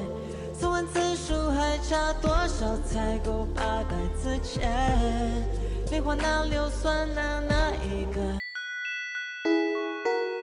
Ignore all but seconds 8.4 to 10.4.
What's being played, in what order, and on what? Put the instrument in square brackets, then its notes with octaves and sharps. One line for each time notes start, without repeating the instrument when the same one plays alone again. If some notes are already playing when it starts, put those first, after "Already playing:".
Already playing: [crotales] B6
F#6
E7
F#6
[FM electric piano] E4 G#4 [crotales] B6
[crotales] C#6
[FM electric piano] F#4 A#4 [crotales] B6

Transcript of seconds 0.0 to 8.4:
从问字数还差多少才够八百字节？变化哪硫酸钠哪一个